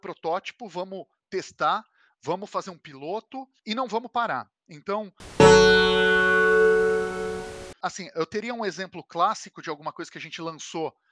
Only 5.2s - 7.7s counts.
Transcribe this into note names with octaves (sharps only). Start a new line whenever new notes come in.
G#1 F#3 A4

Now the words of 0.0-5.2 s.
protótipo, vamos testar, vamos fazer um piloto e não vamos parar. Então,